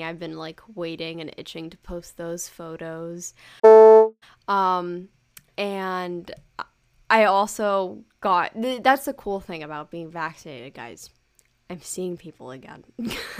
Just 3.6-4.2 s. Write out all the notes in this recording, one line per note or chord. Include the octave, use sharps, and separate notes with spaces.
A3